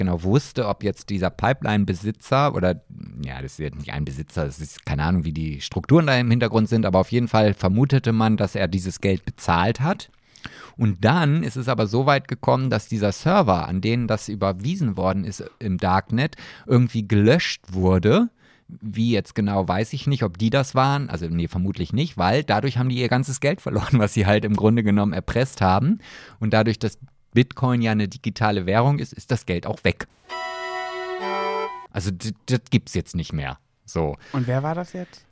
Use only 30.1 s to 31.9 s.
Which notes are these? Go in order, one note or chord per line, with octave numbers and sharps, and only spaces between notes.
F#4 E5 B5
G3 A4 G5 B5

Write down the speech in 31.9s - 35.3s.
Also, das gibt's jetzt nicht mehr. So. Und wer war das jetzt?